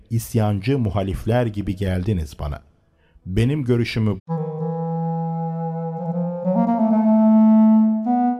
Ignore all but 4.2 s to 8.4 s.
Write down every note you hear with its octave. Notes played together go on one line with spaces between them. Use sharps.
E3
D#3
E3
F3
E3
F3
F#3
A#3
A#3
A3
A3
B3